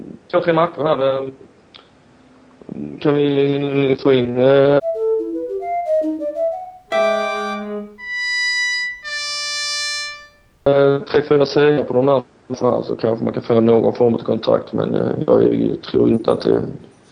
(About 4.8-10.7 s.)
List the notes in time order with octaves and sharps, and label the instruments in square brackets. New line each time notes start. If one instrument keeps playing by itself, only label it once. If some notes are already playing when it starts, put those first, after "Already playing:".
[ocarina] E5
A4
E4
B4
G4
F5
D#5
D#4
D5
E5
F#5
[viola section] G#3 [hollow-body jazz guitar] E5 [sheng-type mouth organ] G5 D6
[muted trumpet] B5
D5